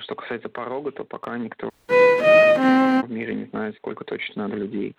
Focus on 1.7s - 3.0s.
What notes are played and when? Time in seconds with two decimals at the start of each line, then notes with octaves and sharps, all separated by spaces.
1.90 B4
2.24 D#5
2.60 C4